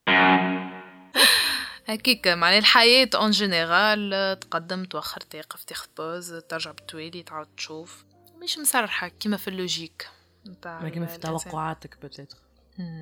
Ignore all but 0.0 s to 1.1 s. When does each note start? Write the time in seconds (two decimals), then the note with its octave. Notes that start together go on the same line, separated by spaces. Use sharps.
0.08 F#2